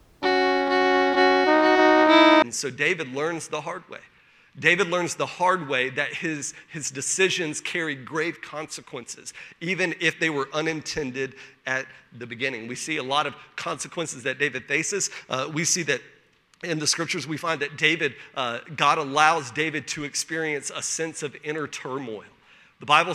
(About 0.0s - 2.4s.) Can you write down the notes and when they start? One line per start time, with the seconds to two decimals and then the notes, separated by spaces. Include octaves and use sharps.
0.23 C#4 F#4
0.69 F#4
1.15 C#4 F#4
1.46 D#4
1.62 F#4
1.77 D#4
2.08 E4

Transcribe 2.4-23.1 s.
And so David learns the hard way. David learns the hard way that his, his decisions carry grave consequences, even if they were unintended at the beginning. We see a lot of consequences that David faces. Uh, we see that in the scriptures, we find that David, uh, God allows David to experience a sense of inner turmoil. The Bible